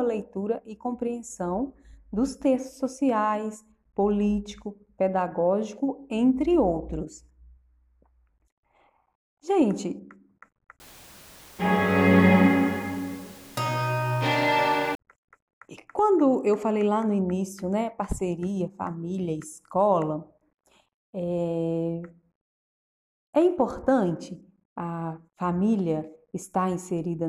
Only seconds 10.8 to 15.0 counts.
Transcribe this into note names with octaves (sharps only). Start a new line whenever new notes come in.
G2 F#3 A3 C#4 G#4
B2 D#4
D4 A#4 C#5 G5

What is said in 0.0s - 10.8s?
leitura e compreensão dos textos sociais, político, pedagógico, entre outros. Gente,